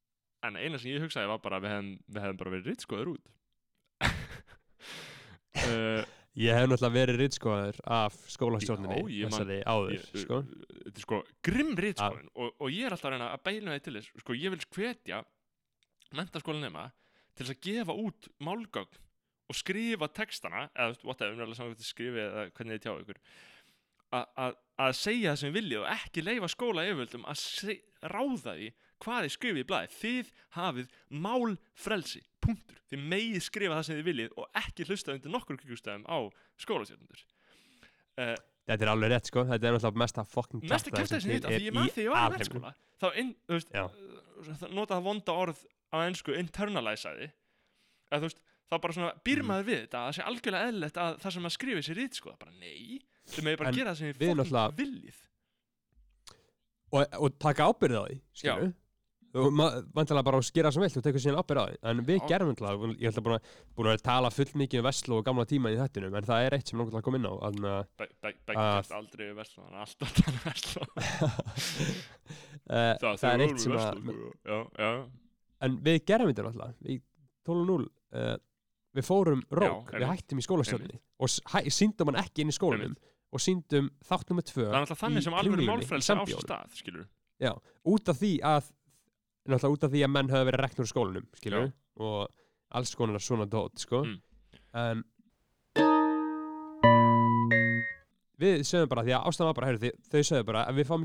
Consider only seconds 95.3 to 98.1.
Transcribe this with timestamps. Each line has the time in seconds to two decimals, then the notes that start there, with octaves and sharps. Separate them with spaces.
95.76 D#4 A#4 C#5 A5
96.83 A#2 D5 B5
97.51 C#5 A#6 C7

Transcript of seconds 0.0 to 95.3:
en eina sem ég hugsaði var bara að við hefum, við hefum bara verið rittskoður út. Uh, Ég hef náttúrulega verið rittskoðaður af skólastjórninni þessari áður, ég, sko. þetta er sko grimm ritskoðun og, og ég er alltaf að reyna að beina það til þess sko ég vil hvetja mentaskóla nema til þess að gefa út málgögn og skrifa textana eða whatever, umræðilega saman hvað þið skrifið eða hvernig þið tjáðu ykkur að segja það sem þið viljið og ekki leifa skóla yfirvöldum að ráða því hvað þið skrifið í blaði. Þið hafið málfrelsi punktur, þið megið skrifa það sem þið viljið og ekki hlusta undir nokkur kringustæðum á skólastjórnundur uh, Þetta er alveg rétt, sko. Þetta er náttúrulega mesta fucking mesta kæftæði sem þetta, því ég man því ég var í mennskóla þá þú veist, uh, nota það vonda orð á ennsku internalisaði að veist, þá bara svona býr Mm. maður við þetta að það sé algjörlega eðlilegt að það sem maður skrifir sér rít sko, bara nei þau megið bara En gera það sem þið náttúrulega- viljið. Og, og taka ábyrðið á því, skilju og vantilega bara að skera sem vilt og tekur síðan ábyrðið á því. En við Já. gerum náttúrulega, ég ætla búin að, búin að tala full mikið um Veslu og gamla tíma í þettinum en það er eitt sem inn á þannig að Be- be- Beggi Að- kæft aldrei Vestló hann er alltaf að tala um Vestló. Uh, það, það er eitt sem að já, en við gerum þetta við 12.0 uh, við fórum rók, við einmitt. hættum í skólastjórninni og síndum hann ekki inn í skólanum og síndum þátt nummer tvö er þannig sem alveg málfrelsi á stað Já, út af því að náttúrulega út af því að menn höfðu verið reknur í skólanum skilur og alls konar svona dót sko. Mm. en